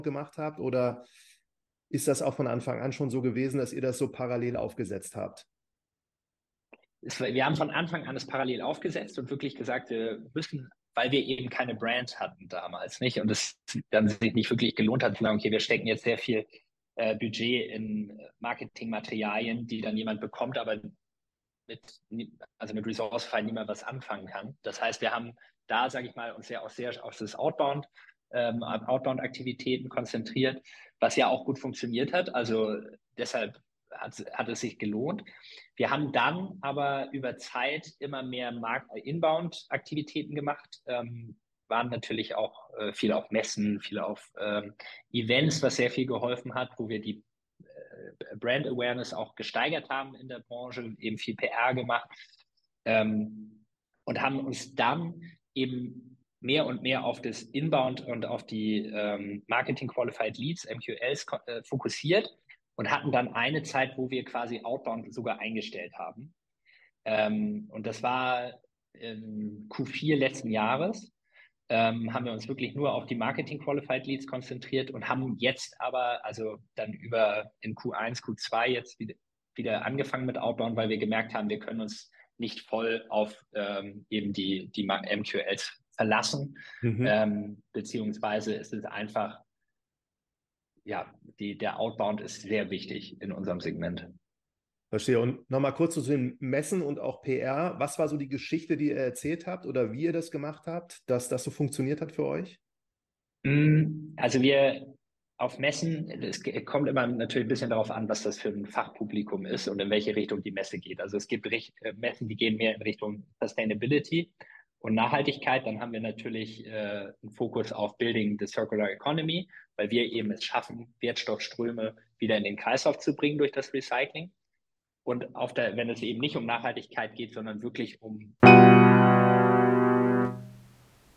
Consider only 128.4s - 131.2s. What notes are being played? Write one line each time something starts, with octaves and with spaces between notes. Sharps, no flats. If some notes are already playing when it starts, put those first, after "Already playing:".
B2 G3 F4 F#5 D#7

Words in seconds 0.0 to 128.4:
gemacht habt? Oder ist das auch von Anfang an schon so gewesen, dass ihr das so parallel aufgesetzt habt? wir haben von Anfang an das parallel aufgesetzt und wirklich gesagt, wir müssen, weil wir eben keine Brand hatten damals, nicht? Und es dann sich nicht wirklich gelohnt hat zu sagen, okay, wir stecken jetzt sehr viel äh, Budget in Marketingmaterialien, die dann jemand bekommt, aber mit, also mit Resourcefy niemand was anfangen kann. Das heißt, wir haben da, sage ich mal, uns ja auch sehr auf das Outbound ähm, Outbound-Aktivitäten konzentriert, was ja auch gut funktioniert hat. Also deshalb hat, hat es sich gelohnt. Wir haben dann aber über Zeit immer mehr Inbound-Aktivitäten gemacht, ähm, waren natürlich auch äh, viel auf Messen, viel auf ähm, Events, was sehr viel geholfen hat, wo wir die äh, Brand Awareness auch gesteigert haben in der Branche, eben viel PR gemacht ähm, und haben uns dann eben mehr und mehr auf das Inbound und auf die ähm, Marketing Qualified Leads, MQLs, äh, fokussiert und hatten dann eine Zeit, wo wir quasi Outbound sogar eingestellt haben. Ähm, und das war im Q4 letzten Jahres. ähm, haben wir uns wirklich nur auf die Marketing Qualified Leads konzentriert und haben jetzt aber, also dann über in Q1, Q2 jetzt wieder, wieder angefangen mit Outbound, weil wir gemerkt haben, wir können uns nicht voll auf ähm, eben die, die MQLs verlassen, mhm. ähm, beziehungsweise ist es einfach, ja, die, der Outbound ist sehr wichtig in unserem Segment. Verstehe. Und nochmal kurz zu den Messen und auch PR. Was war so die Geschichte, die ihr erzählt habt oder wie ihr das gemacht habt, dass das so funktioniert hat für euch? Mm, also wir auf Messen, es kommt immer natürlich ein bisschen darauf an, was das für ein Fachpublikum ist und in welche Richtung die Messe geht. Also es gibt äh, Messen, die gehen mehr in Richtung Sustainability und Nachhaltigkeit. Dann haben wir natürlich äh, einen Fokus auf Building the Circular Economy, weil wir eben es schaffen, Wertstoffströme wieder in den Kreislauf zu bringen durch das Recycling. Und auf der, wenn es eben nicht um Nachhaltigkeit geht, sondern wirklich um